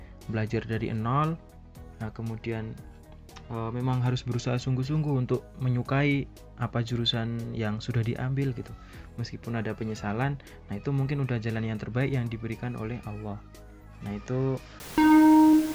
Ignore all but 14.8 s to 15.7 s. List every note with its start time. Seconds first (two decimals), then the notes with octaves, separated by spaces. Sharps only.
14.98 D#4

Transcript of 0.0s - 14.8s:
Belajar dari nol nah, kemudian uh, memang harus berusaha sungguh-sungguh untuk menyukai apa jurusan yang sudah diambil gitu. Meskipun ada penyesalan nah itu mungkin udah jalan yang terbaik yang diberikan oleh Allah. Nah itu